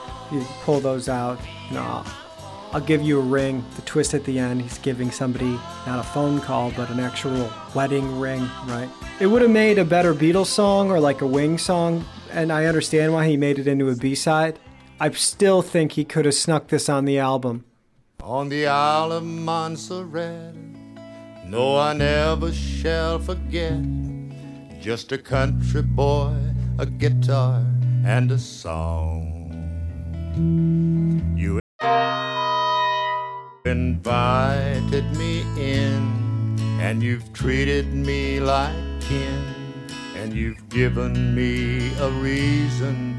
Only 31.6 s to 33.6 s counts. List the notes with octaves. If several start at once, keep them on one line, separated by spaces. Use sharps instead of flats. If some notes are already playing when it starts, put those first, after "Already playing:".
C3 A#3 D#5
B5